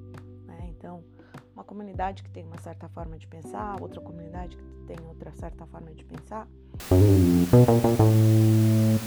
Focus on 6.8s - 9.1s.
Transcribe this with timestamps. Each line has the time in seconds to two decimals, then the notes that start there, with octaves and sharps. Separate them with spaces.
6.91 F#2
7.01 G#2
7.08 G2
7.16 F#2
7.22 F2
7.53 B2
7.68 A#2
7.84 A#2
7.99 A2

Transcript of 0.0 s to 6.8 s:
né? Então, uma comunidade que tem uma certa forma de pensar, outra comunidade que tem outra certa forma de pensar,